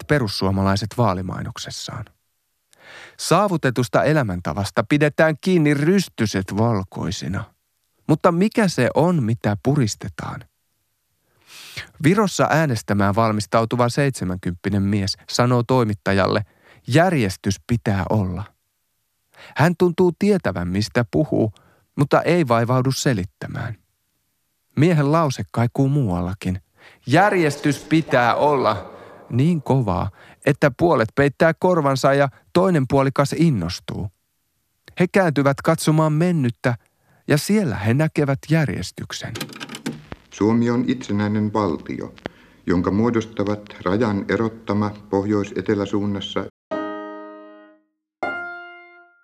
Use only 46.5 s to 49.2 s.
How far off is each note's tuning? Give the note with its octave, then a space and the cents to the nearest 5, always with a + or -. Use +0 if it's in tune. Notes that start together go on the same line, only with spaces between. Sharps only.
G#3 +0 D#4 +0
F4 +0 F5 +0